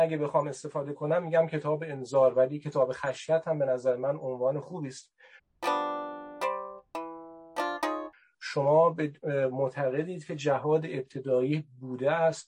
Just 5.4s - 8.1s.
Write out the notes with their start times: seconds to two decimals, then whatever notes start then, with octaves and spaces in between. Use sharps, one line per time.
5.63 F3 G3 B3 D4
6.41 G3 C5 D5
6.95 E3
7.56 F3 D4 F4
7.83 D#4 F4 G#4 C#5